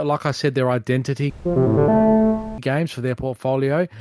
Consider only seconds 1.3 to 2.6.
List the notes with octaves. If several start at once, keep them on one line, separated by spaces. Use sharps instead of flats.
F3
C3
A2
D3
A3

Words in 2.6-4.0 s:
games for their portfolio